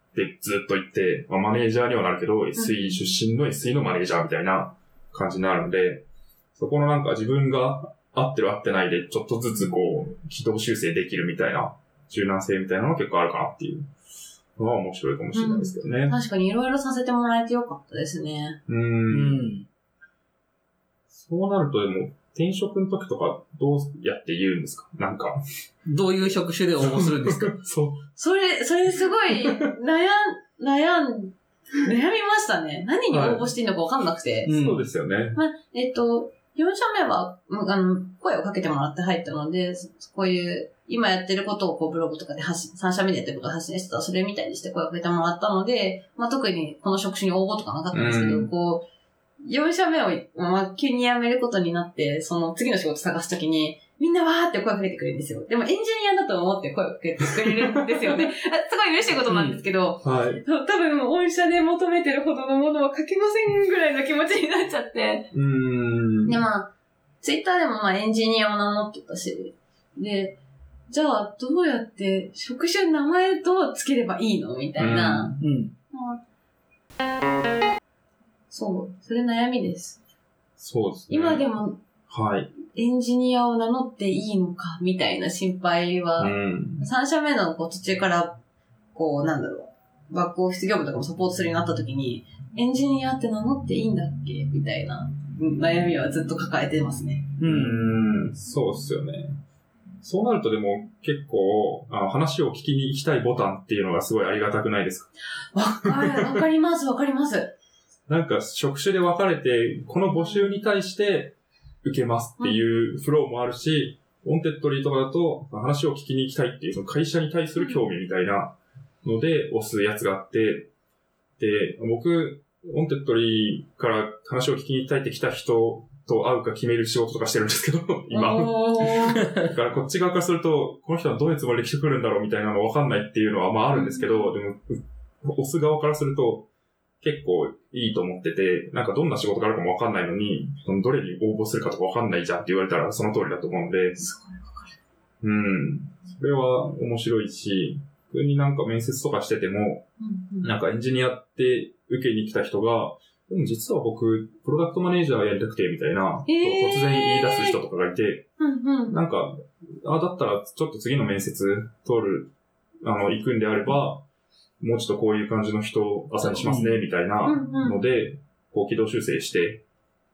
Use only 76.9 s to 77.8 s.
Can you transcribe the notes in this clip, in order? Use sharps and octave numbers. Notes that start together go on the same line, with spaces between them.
C4
C#3
A#3
G#4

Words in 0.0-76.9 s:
でずっと行って、まあ、マネージャーにはなるけど、SE 出身の SE のマネージャーみたいな 感じになるので、そこのなんか自分が合ってる合ってないで、ちょっとずつこう、軌道修正できるみたいな、柔軟性みたいなのが結構あるかなっていうのは面白いかもしれないですけどね。確かにいろいろさせてもらえてよかったですね。う。うんん。そうなるとでも、転職の時とかどうやって言うんですか？なんか。どういう職種で応募するんですか？そう。それ、それすごい、悩ん、悩ん、悩みましたね。何に応募していいのかわかんなくて。うんそうですよね。まあ、えっと、4社目は、うんあの、声をかけてもらって入ったので、そこういう、今やってることをこうブログとかで発信、3社目でやってることを発信してたら、それみたいにして声をかけてもらったので、まあ特にこの職種に応募とかなかったんですけど、うん。こう、4社目を、まあ、急に辞めることになって、その次の仕事探すときに、みんなわーって声かけてくれるんですよ。でもエンジニアだと思って声をかけてくれるんですよね。あすごい嬉しいことなんですけど、はい。多分、御社で求めてるほどのものは書けませんぐらいの気持ちになっちゃって。うーん。で、まあ、ツイッターでもまあエンジニアを名乗ってたし、で、じゃあどうやって職種名前どうつければいいのみたいな、うん。まあ